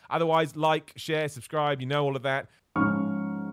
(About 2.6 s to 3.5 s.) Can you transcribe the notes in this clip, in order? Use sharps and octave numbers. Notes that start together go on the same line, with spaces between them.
G#2 F3 C#4 C#6 F6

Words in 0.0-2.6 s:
Otherwise, like, share, subscribe. You know all of that.